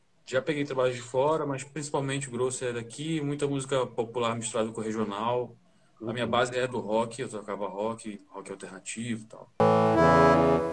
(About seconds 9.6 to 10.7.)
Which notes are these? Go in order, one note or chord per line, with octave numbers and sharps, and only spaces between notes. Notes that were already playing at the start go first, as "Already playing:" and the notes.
Already playing: A2 E3
E2 C#3 E3 E4